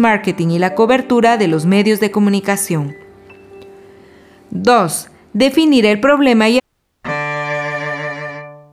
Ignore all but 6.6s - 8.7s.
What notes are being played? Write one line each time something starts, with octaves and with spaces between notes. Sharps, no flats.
D3 D5